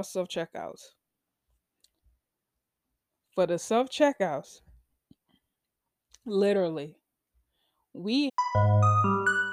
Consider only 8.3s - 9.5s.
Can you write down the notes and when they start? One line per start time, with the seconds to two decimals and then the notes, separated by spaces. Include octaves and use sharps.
8.38 B5
8.55 G#2
8.82 D#6
9.04 G3
9.26 F#6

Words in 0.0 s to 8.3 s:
self checkouts. For the self checkouts, literally, we